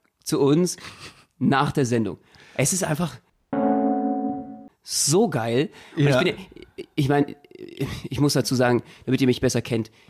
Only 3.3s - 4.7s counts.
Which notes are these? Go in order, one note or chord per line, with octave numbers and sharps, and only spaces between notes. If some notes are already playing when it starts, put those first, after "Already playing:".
A3 C4 C#4 F#5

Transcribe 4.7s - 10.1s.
so geil. Und Ja. ich bin, ich meine, ich muss dazu sagen, damit ihr mich besser kennt,